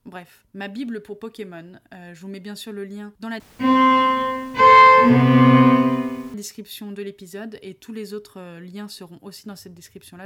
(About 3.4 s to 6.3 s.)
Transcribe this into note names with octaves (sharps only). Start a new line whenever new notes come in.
C4
A4 C5
C3 B3